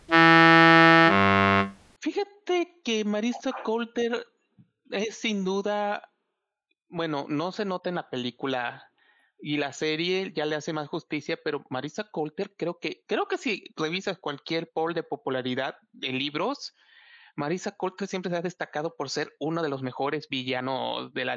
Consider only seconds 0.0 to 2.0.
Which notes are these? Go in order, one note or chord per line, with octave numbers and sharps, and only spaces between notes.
E3
G2